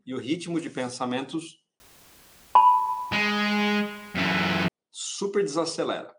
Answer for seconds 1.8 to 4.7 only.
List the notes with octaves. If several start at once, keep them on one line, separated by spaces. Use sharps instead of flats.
A5 B5
G#3
F#2 E3